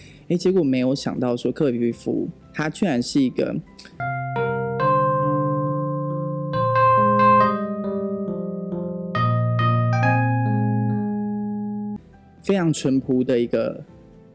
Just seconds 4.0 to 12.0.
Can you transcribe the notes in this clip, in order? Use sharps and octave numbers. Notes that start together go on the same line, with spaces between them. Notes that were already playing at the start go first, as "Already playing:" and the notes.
Already playing: C3 F5
G3 A#4
D3 C5
D3
F3
F3
A#2 C5
C5
G#3
C5
G3 D#5
G3
F3
F3
A#2 D#5
A#2 D#5
G5
C4 G#5
G#3
G#3